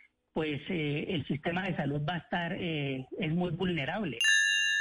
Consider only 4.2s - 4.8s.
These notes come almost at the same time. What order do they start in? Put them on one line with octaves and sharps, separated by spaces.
F7 A6 G#6